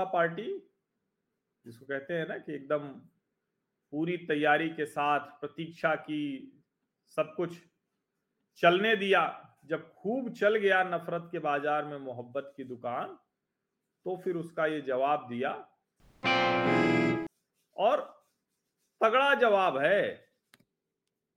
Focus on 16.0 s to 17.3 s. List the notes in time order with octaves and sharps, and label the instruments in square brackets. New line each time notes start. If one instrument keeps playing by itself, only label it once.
[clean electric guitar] B1 F4 D5 [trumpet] C4 [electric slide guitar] C5 G5
[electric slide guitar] E3 B3 D4 [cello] E4 G#4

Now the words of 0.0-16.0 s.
पार्टी, जिसको कहते हैं ना कि एकदम पूरी तैयारी के साथ, प्रतीक्षा की, सब कुछ चलने दिया, जब खूब चल गया नफरत के बाज़ार में मोहब्बत की दुकान तो फिर उसका ये जवाब दिया।